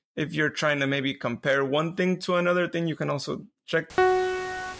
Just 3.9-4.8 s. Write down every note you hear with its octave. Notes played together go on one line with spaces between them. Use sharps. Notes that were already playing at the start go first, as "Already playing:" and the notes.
F#4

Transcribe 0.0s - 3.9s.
if you're trying to maybe compare one thing to another thing, you can also check